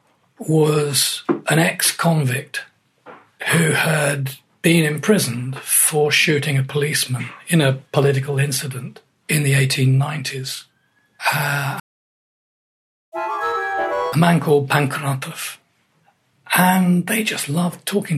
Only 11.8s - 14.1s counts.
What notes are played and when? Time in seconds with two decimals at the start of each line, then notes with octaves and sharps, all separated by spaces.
13.14 F4 E5 G#5 A5
13.27 G#4 C#6 D6
13.40 A#4 E6 G#6
13.55 G4 G5 G#6
13.77 E4 F#4 G#4 D5
13.90 B4 C#6 F#6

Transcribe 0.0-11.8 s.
was an ex convict who had been imprisoned for shooting a policeman in a political incident in the 1890s uh,